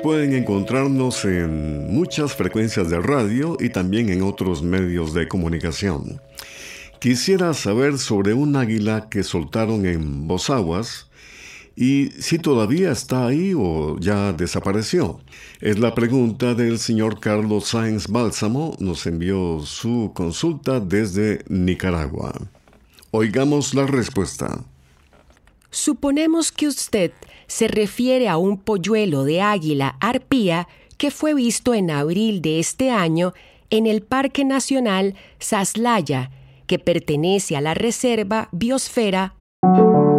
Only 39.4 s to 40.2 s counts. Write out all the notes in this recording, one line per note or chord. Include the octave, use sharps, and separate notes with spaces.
F#3
A3
D3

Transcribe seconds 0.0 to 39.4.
pueden encontrarnos en muchas frecuencias de radio y también en otros medios de comunicación. Quisiera saber sobre un águila que soltaron en Bosaguas y si todavía está ahí o ya desapareció. Es la pregunta del señor Carlos Sáenz Bálsamo. Nos envió su consulta desde Nicaragua. Oigamos la respuesta. Suponemos que usted se refiere a un polluelo de águila arpía que fue visto en abril de este año en el Parque Nacional Saslaya, que pertenece a la Reserva Biosfera